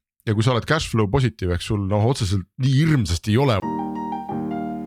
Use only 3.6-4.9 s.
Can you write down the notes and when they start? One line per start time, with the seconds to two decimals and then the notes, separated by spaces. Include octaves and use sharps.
3.62 D#2 D#3 G3 A#5
3.79 G5
3.95 A#5
4.12 G5
4.29 D#2 D#3 G3 G5
4.51 F5